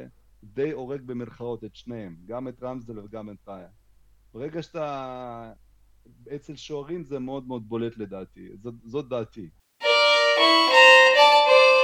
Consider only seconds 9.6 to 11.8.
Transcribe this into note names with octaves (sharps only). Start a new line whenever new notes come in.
A#4 D5
E4 C#6
C5 A#5
D5 A5
C5 D5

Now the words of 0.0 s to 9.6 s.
די הורג במרכאות את שניהם, גם את רמזל וגם את ראיה. ברגע שאתה... אצל שוערים זה מאוד מאוד בולט לדעתי, זאת, זאת דעתי.